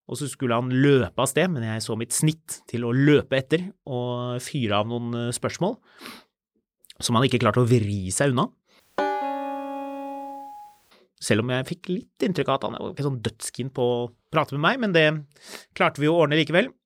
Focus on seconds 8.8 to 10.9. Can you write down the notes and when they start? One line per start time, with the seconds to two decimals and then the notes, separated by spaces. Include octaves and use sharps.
8.98 D4 G4 G#5
9.22 C#4